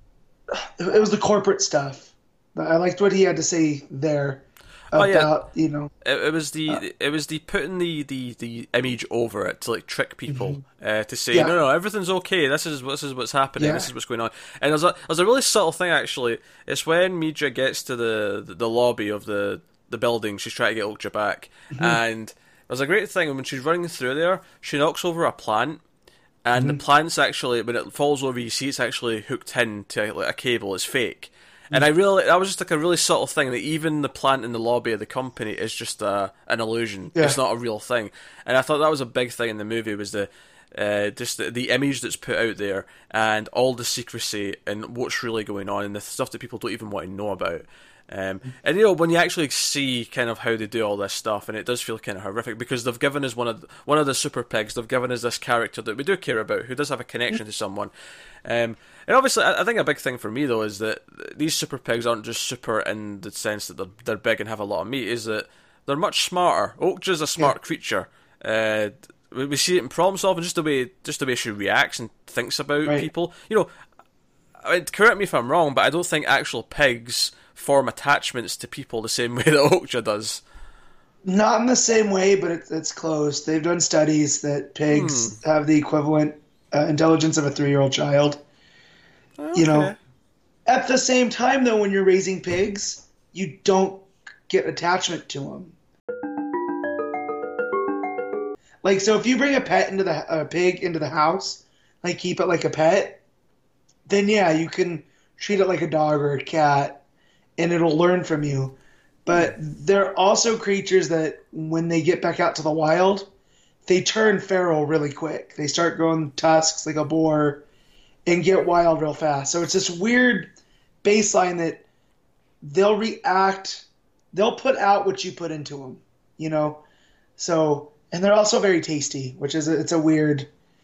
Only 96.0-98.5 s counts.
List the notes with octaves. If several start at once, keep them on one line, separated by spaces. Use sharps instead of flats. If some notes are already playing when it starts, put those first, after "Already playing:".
B4
D4
D4
F4
D4
D5
A4
F#5
A4
B4
B4
G4
D4
F#5
B4
G#4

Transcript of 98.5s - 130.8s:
Like so, if you bring a pet into the a pig into the house, like keep it like a pet, then yeah, you can treat it like a dog or a cat, and it'll learn from you. But they're also creatures that when they get back out to the wild, they turn feral really quick. They start growing tusks like a boar, and get wild real fast. So it's this weird baseline that they'll react, they'll put out what you put into them, you know. So and they're also very tasty, which is a, it's a weird,